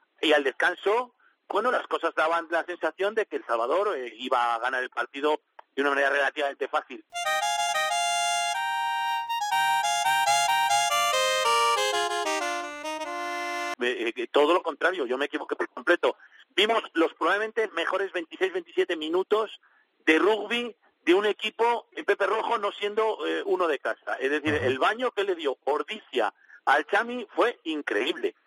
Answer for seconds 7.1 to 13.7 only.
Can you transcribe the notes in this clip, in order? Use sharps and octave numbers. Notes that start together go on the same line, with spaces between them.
F5
D#5 G5
F5 G#5
F5 G#5
G#5
D#5 G5
F5 G#5
G5 A#5
A#5
G#5
G5 A#5
F5 G#5
G5 A#5
F5 G#5
G5 A#5
F5 G#5
D5 F5
C5 D#5
A#4 D5
G#4 C5
F4 G#4
F4 G#4
D#4 G4
D4 F4
D4
D#4
D#4
D4 F4